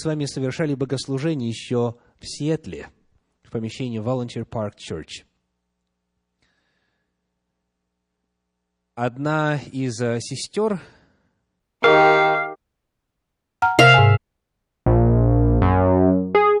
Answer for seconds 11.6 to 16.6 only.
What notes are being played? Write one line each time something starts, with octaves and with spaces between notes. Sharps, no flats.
D#3 G4 G#4 A#4 F5 G5
F#5 A#5 F6
C3 A#4 E5 F5
G#2 G#5
A#1
F#2
G#4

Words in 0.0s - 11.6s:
вами совершали богослужение еще в Сиэтле, в помещении Volunteer Park Church. Одна из э, сестер